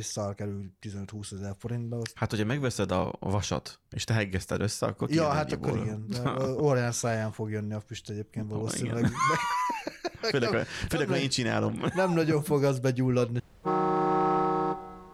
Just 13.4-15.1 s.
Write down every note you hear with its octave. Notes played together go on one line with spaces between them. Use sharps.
D#3 F#3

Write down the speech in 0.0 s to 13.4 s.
szar kerül 15-20 ezer forintba, azt Hát, hogyha megveszed a vasat, és te heggezted össze, akkor Ja, hát akkor igen. Orján száján fog jönni a füst egyébként valószínűleg. Főleg, főleg, ha én csinálom. Nem nagyon fog az begyulladni